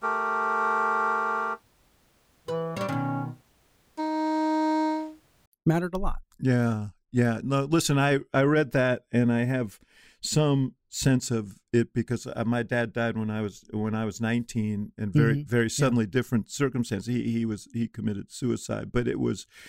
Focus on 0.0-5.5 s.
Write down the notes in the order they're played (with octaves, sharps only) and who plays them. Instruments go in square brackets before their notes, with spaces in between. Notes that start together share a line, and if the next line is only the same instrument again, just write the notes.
[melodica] A3 G4 A#4
[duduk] E3 [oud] B4
[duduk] G3 [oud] D4 C#5
[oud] B2 D#3 [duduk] C#4
[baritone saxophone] D#4